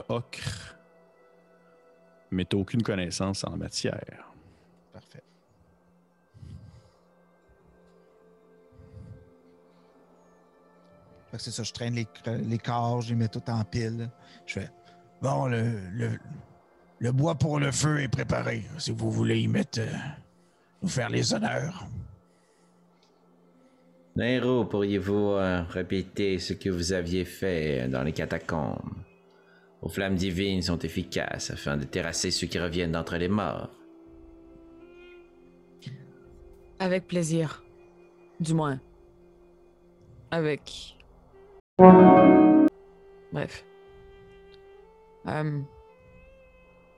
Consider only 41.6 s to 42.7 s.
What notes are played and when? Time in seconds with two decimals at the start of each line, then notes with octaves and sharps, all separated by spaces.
41.80 F#3 A3
41.89 E4
41.99 D#4
42.07 C#4
42.16 D#4